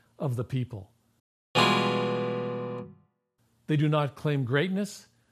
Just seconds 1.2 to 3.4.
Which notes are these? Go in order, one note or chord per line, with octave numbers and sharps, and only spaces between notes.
B2 E3 G3 G#3 E4 F4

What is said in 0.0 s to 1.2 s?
of the people.